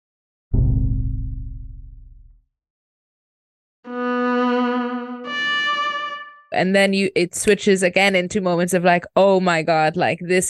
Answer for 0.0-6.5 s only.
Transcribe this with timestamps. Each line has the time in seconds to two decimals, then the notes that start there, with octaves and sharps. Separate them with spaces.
0.53 D1 A#1 G#2 C3
3.89 B3
5.28 D5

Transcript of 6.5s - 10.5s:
And then you it switches again into moments of like oh my god like this